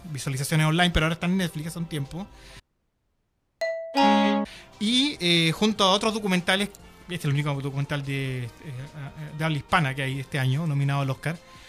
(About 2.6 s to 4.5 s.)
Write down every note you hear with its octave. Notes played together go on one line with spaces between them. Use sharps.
E5
G#3 C#4 G#5 A#5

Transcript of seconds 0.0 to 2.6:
visualizaciones online, pero ahora está en Netflix hace un tiempo.